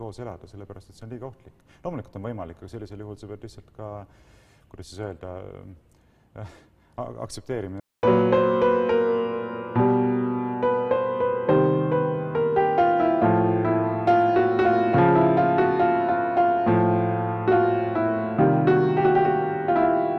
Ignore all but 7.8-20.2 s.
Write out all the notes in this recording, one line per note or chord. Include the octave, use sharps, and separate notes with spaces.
A#2 F#3 B4
C5
B4
A#4
B2 G3
B4
C5
B4
C3 D#3 G3 C5
B4
A#4
G4
F4
E4
A2 F3 F4
E4
F4
F#4
F#4
F4
C#3 F3 F4
E4
F4
F#4
F4
F4
F4
A2 F3
F#4
F4
E4
C3 D#3 G3 F4
F#4
G4
F#4
G4
F#4
F4
E4
F4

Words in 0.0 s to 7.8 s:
koos elada, sellepärast et see on liiga ohtlik. loomulikult on võimalik, aga sellisel juhul sa pead lihtsalt ka, kuidas siis öelda äh,, aktsepteerima